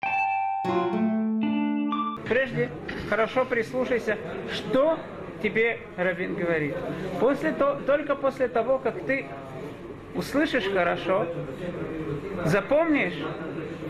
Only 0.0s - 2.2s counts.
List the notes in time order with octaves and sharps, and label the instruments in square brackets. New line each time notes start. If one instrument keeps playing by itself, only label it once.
[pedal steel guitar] G5 A5
[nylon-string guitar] F#3 F4
A3
[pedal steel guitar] D4
D6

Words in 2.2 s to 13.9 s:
Прежде хорошо прислушайся, что тебе Равин говорит. После то, только после того, как ты услышишь хорошо, запомнишь,